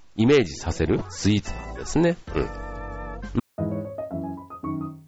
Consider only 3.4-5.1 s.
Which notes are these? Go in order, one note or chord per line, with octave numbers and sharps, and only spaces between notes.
G#2 E3 D#5
C#5
C#5
D#5
F#2 E3 E5
G#5
B5
D#6
F#2 D#3 C#6
D#6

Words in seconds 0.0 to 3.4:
イメージさせるスイーツなんですね。うん。